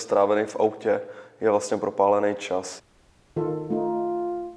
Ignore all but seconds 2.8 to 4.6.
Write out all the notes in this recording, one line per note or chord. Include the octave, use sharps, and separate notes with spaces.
D#3 F4 A4
A3 D#4 F4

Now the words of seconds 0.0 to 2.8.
strávený v autě je vlastně propálený čas,